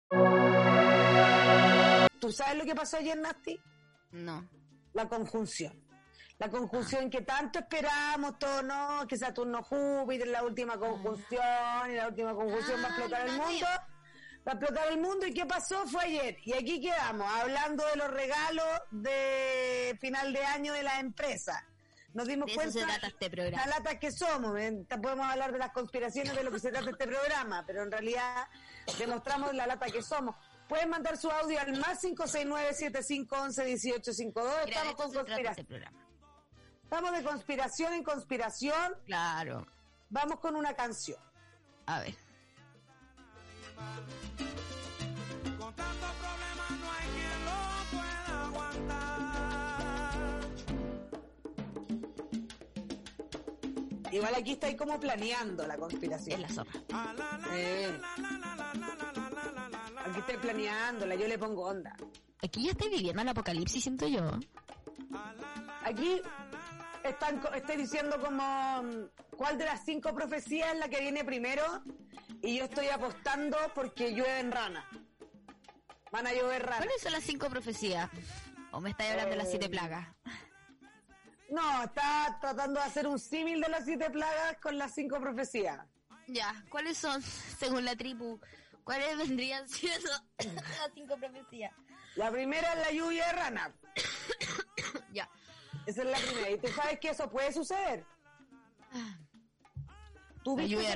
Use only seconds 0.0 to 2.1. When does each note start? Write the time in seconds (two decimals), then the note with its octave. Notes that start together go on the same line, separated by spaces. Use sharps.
0.11 B2 F#3 C#5
0.63 E5
1.14 F#5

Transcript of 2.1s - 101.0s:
¿tú sabes lo que pasó ayer, Nasti? No. la conjunción. La conjunción que tanto esperamos, todo no, que Saturno Júpiter, la última conjunción, y la última conjunción va a Ah, explotar el mundo. Va a explotar el mundo y qué pasó fue ayer. Y aquí quedamos, hablando de los regalos de final de año de las empresas. Nos dimos De cuenta se trata este programa. la lata que somos. ¿eh? Podemos hablar de las conspiraciones de lo que se trata este programa, pero en realidad demostramos la lata que somos. Pueden mandar su audio al más 569-7511-1852. Mira, de Estamos con este conspiración. programa. Estamos de conspiración en conspiración. Claro. Vamos con una canción. A ver. Con tantos problemas no hay quien lo pueda aguantar. Igual aquí está ahí como planeando la Es conspiración. la zorra. Ah, la, la, Eh. Aquí estoy planeándola, yo le pongo onda. Aquí ya estoy viviendo el apocalipsis, siento yo. Aquí están, estoy diciendo como mm, cuál de las cinco profecías es la que viene primero Y yo estoy apostando porque llueven ranas. Van a llover ranas. ¿Cuáles son las cinco profecías? ¿O me estáis hablando de las siete Eh, plagas? No, está tratando de hacer un símil de las siete plagas con las cinco profecías. Ya, ¿cuáles son, según la tribu? ¿Cuáles vendrían siendo las cinco profecías? La primera es la lluvia de ranas. Ya. Esa es la primera. ¿Y tú sabes que eso puede suceder? ¿Tú La lluvia de